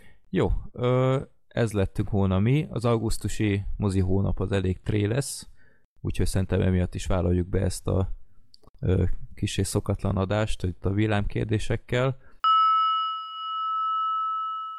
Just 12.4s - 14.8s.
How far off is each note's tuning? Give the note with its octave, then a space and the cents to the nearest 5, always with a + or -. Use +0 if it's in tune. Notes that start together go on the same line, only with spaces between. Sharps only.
E6 -20